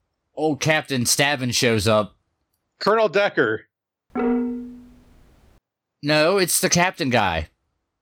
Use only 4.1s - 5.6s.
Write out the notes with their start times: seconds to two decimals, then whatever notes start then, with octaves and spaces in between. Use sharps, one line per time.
4.15 B3 G#4 A#4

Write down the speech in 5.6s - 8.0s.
No, it's the captain guy.